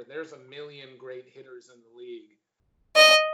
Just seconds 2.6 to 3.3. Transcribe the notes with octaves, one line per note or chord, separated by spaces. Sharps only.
D#5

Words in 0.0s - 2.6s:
There's a million great hitters in the league,